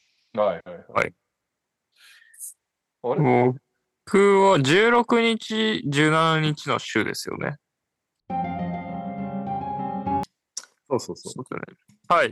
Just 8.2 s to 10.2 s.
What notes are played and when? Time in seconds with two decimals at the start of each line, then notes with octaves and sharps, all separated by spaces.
8.29 F3 C4 G5
8.44 F5
8.58 F3 C4 D#5
8.74 F5
8.88 C#3 G3 C4
9.18 C#3 G3 C4
9.46 C#3 G3 C4 G5
9.61 G#5
9.76 C#3 G3 C4
10.06 C#3 G3 C#4 G#5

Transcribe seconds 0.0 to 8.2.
はいはいはい。はいあれ？僕は16日、17日の週ですよね。